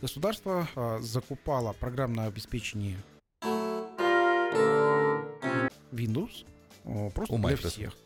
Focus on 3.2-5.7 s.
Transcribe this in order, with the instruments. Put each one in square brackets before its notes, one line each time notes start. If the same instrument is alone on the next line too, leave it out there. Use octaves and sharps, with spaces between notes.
[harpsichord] F#3 A3 E4
[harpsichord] G3 [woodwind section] F4 A#4
[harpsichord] A1 A4 [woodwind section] D3 A#4
[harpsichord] A#1 C3 [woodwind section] C4 C#4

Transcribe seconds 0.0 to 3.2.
Государство закупало программное обеспечение